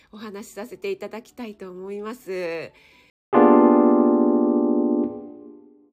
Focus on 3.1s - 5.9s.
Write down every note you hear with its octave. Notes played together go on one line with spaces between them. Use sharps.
A#3 B3 D4 F4 G4 G#4